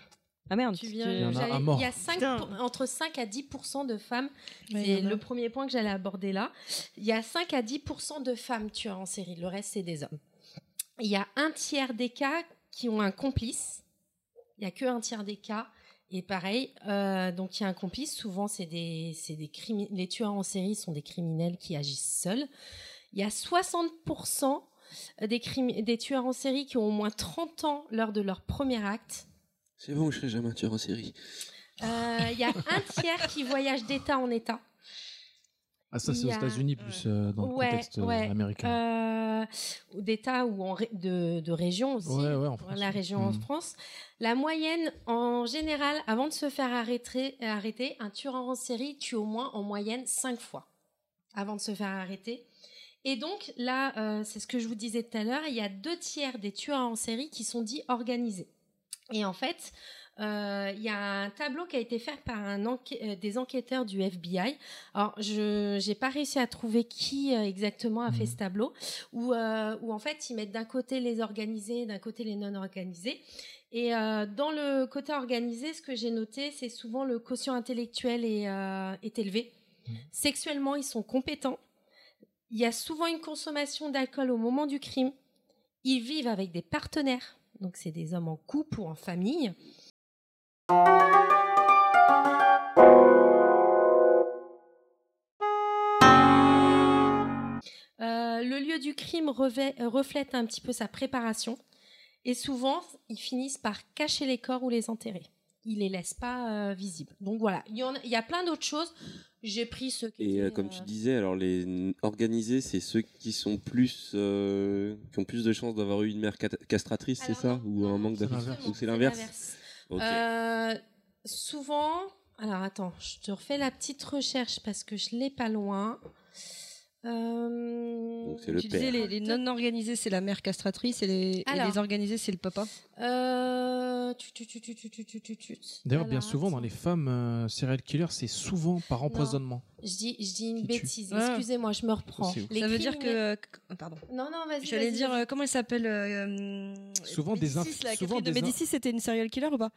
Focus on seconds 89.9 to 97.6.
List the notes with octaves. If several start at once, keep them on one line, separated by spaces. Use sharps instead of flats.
F3
F#4
C#5
G4
D5
D5
D6
F5
C#4
C#4
G5
F3 G#3 B3 F#4
G#4
F#1 C#3 C4 C#4 F#4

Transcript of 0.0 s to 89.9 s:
Ah merde, Tu viens, Il y en a. Il y a 5 Putain. pour- entre 5 à 10% de femmes. Ouais, c'est le premier point que j'allais aborder là. Il y a 5 à 10% de femmes tueurs en série. Le reste, c'est des hommes. Il y a un tiers des cas qui ont un complice. Il y a que un tiers des cas. Et pareil, euh, donc il y a un complice. Souvent, c'est des, c'est des crimi- Les tueurs en série sont des criminels qui agissent seuls. Il y a 60% des, crimi- des tueurs en série qui ont au moins 30 ans lors de leur premier acte. C'est bon, je serai jamais un tueur en série. Euh, Il y a un tiers qui voyage d'état en état. Ah, ça, c'est aux États-Unis plus euh, dans le Ouais, contexte euh, ouais. américain. Euh, ou d'état ou en de, de région aussi. Ouais, ouais, en France. La région en Mhm. France. La moyenne, en général, avant de se faire arrêter, arrêter, un tueur en série tue au moins en moyenne cinq fois avant de se faire arrêter. Et donc là, euh, c'est ce que je vous disais tout à l'heure, il y a deux tiers des tueurs en série qui sont dits organisés. Et en fait, euh, il y a un tableau qui a été fait par un enquê- euh, des enquêteurs du FBI. Alors, je j'ai pas réussi à trouver qui euh, exactement a fait ce tableau, où euh, où en fait ils mettent d'un côté les organisés, d'un côté les non organisés. Et euh, dans le côté organisé, ce que j'ai noté, c'est souvent le quotient intellectuel est, euh, est élevé. Sexuellement, ils sont compétents. Il y a souvent une consommation d'alcool au moment du crime. Ils vivent avec des partenaires, donc c'est des hommes en couple ou en famille.